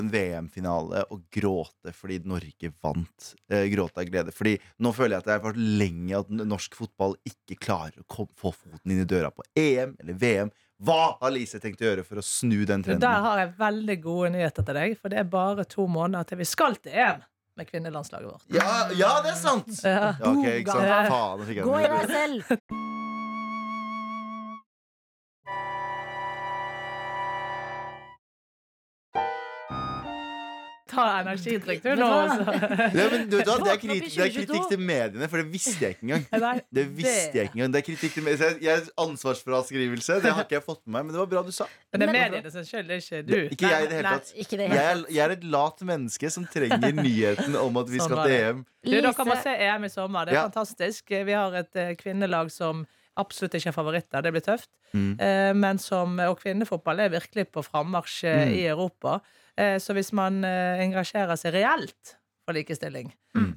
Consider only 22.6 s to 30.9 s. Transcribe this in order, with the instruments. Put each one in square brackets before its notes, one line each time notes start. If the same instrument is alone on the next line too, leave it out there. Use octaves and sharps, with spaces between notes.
[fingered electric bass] A3 D4 [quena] C#6
[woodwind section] D2 A2 C#3 D5 G5 B5
[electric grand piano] A#4 D#5 [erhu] B4 [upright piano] G5 A5
[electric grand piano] G1 C2 [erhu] D#6
[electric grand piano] D4 F5 [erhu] A#5